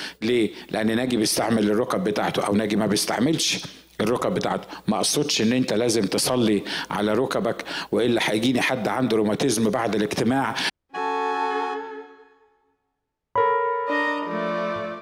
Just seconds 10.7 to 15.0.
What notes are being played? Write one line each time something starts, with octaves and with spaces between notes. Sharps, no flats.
C#4 F#4 A4 G#5
A4 A#4 C#5 B5
D4 D#5 A#5
F3 A3 D5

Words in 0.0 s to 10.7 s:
ليه؟ لأن ناجي بيستعمل الركب بتاعته أو ناجي ما بيستعملش. الركب بتاعته. ما اقصدش ان انت لازم تصلي على ركبك والا هيجيني حد عنده روماتيزم بعد الاجتماع